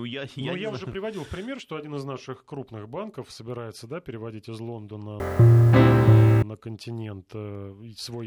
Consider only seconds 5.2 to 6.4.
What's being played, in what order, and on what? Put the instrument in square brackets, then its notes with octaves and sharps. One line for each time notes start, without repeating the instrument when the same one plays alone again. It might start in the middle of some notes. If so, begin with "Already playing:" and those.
Already playing: [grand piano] F1 F2 C3 G3
[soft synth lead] A#2
[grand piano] D2 C3 G3 C4 E4
[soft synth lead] A2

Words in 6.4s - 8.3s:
на континент свой